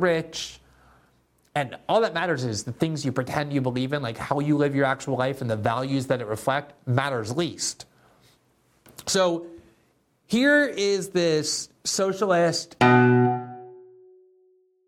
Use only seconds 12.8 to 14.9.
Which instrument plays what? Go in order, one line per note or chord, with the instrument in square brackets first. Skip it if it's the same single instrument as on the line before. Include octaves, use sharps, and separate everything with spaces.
[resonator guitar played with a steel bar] B2